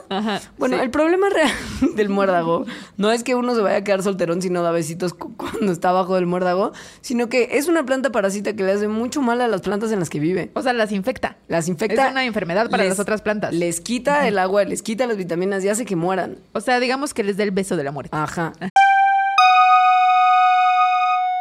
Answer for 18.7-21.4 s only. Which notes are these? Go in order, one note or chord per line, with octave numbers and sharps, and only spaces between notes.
G5
F#5 D#6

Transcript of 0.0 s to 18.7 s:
Ajá, Bueno, sí. el problema real del muérdago no es que uno se vaya a quedar solterón si no da besitos cu- cuando está abajo del muérdago, sino que es una planta parasita que le hace mucho mal a las plantas en las que vive. O sea, las infecta. Las infecta. Es una enfermedad para les- las otras plantas. Les quita el agua, les quita las vitaminas y hace que mueran. O sea, digamos que les da el beso de la muerte. Ajá.